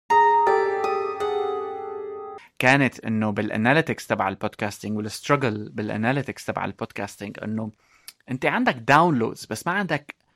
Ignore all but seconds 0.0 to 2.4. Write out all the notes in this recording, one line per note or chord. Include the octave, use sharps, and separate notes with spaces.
G#4 A#5
G4 A4 D5
G4 D#6
G#4 F#5